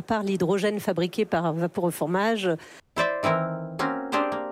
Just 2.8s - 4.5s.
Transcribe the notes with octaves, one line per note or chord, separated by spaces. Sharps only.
E4 C5 D5 E5
D#3 E3 C4 E4 A#4
A#3 C4 C#4 F#4
A#3 C4 D4 G4 G#4 C5
A#3